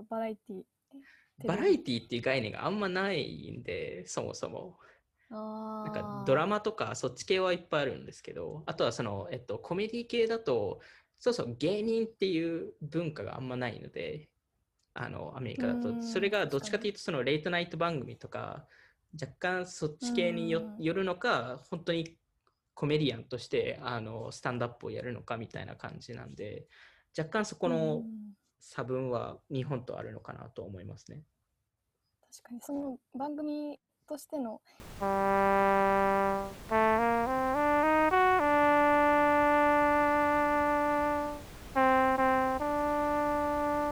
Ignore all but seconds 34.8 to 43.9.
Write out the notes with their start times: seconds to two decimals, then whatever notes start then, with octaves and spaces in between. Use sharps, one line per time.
35.02 G3
36.71 A3
36.99 A#3
37.27 C4
37.55 D4
37.83 D#4
38.11 F#4
38.39 D4
41.76 C4
42.18 C4
42.60 D4